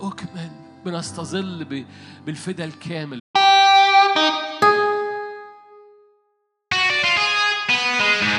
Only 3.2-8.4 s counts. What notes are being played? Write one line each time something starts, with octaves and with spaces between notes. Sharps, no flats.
G4
D#4
G#4
F#4
D5
F4
G#4
B3
G#3
G#2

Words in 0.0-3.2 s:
أكمل. بنستظل بالفدا الكامل